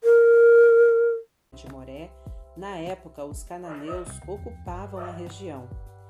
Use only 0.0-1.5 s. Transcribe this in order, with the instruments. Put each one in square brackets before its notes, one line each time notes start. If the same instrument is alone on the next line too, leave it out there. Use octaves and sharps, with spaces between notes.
[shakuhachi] A#4